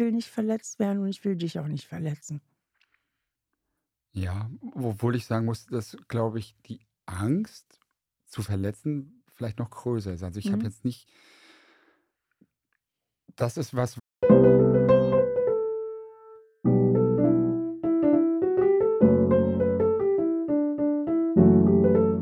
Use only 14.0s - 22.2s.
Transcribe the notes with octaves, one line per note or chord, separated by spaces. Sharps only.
B4
C2 C3 G3 B3 C5
B4
A4
B4
C5
C5
B4
B4
A4
B1 B2 G3 B3 G4
A4
D4
E4
E4
D4
E4
F#4
F#4
G4
A4
F#1 F#2 F#3 A3 B4
C5
B4
A4
G4
E4
D4
D4
E4
F#1 F#2 E3 A3 F#4
G4
B4
A4